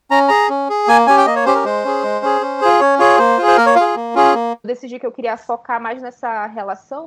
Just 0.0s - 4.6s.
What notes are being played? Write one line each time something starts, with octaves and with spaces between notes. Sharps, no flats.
C#4 A#5
G#4 A#5
C#4
G#4
A#3 G#5
C#4 G4 G#5
G5
A#3 D#5
C#5
C#4 G4 C5
A#4
G#3 C5
C#4 G#4
G#3
C#4 G#4
C#4
F4 G#4
C#4 C#5
F4 G#4 C#5
A#3 C5
F4 G#4
C5
A#3 A#4
C#5
F4 G#4 F5
A#3
C#4 F4 G#4
A#3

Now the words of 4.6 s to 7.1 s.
decidi que eu queria focar mais nessa relação